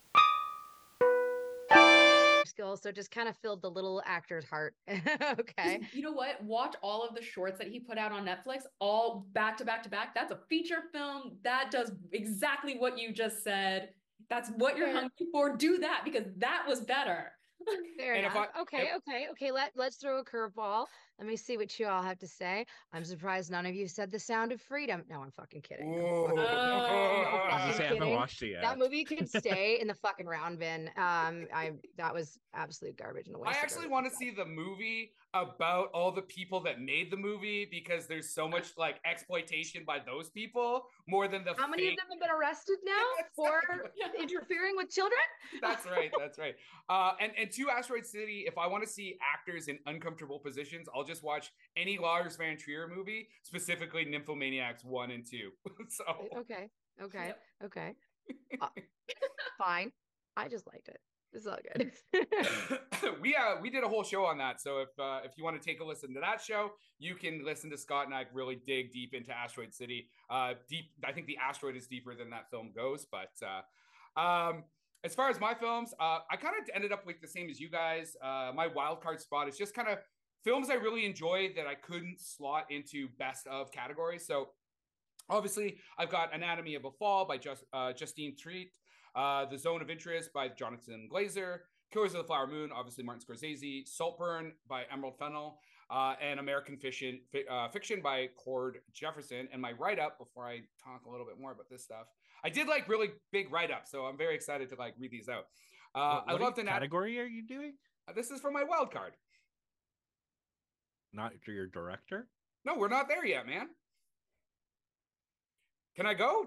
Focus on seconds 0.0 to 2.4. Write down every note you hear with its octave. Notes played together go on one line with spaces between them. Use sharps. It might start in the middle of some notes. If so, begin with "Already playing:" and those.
D6 D#6
B4
E4 C5 D5 G5 A5 D6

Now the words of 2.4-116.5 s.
school. So it just kind of filled the little actor's heart. okay. You know what? Watch all of the shorts that he put out on Netflix, all back to back to back. That's a feature film. That does exactly what you just said. That's what you're hungry for. Do that because that was better. Fair And enough. I- okay, if- okay, okay. Let let's throw a curveball. Let me see what you all have to say. I'm surprised none of you said the sound of freedom. No, I'm fucking kidding. I'm fucking- I was I'm I haven't kidding. watched it yet. That movie could stay in the fucking round bin. Um, I that was absolute garbage in a way. I actually want to see the movie about all the people that made the movie because there's so much like exploitation by those people more than the How many of them have been arrested now for interfering with children? That's right. That's right. Uh, and and to Asteroid City, if I want to see actors in uncomfortable positions, I'll just watch any Lars von Trier movie, specifically Nymphomaniacs one and two. so Okay, okay, Yep. okay. Uh, fine. I just liked it. It's all good. we uh we did a whole show on that. So if uh, if you want to take a listen to that show, you can listen to Scott and I really dig deep into Asteroid City. Uh, deep. I think the asteroid is deeper than that film goes. But uh, um, as far as my films, uh, I kind of ended up with the same as you guys. Uh, my wild card spot is just kind of films I really enjoyed that I couldn't slot into best of categories. So obviously, I've got Anatomy of a Fall by just uh, Justine Triet, uh, The Zone of Interest by Jonathan Glazer. Killers of the Flower Moon, obviously Martin Scorsese, Saltburn by Emerald Fennell, uh, and American Fiction, uh, Fiction by Cord Jefferson. And my write up, before I talk a little bit more about this stuff, I did like really big write up, so I'm very excited to like read these out. Uh, what I love the category. Are you doing? This is for my wild card. Not your director. No, we're not there yet, man. Can I go?